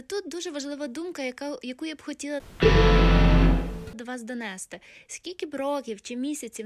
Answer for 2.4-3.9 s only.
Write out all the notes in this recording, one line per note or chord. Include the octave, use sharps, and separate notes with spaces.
F#1 F2 E3 A4